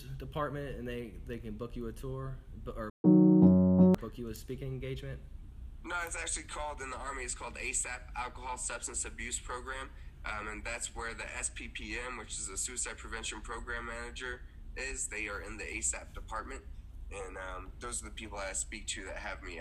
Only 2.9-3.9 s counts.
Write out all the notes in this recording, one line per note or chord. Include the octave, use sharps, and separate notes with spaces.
D#3 F#3
F#2
F#3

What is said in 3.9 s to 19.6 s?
book you a speaking engagement? No, it's actually called in the Army. It's called ASAP, Alcohol Substance Abuse Program, um, and that's where the SPPM, which is a Suicide Prevention Program Manager, is. They are in the ASAP department, and um, those are the people I speak to that have me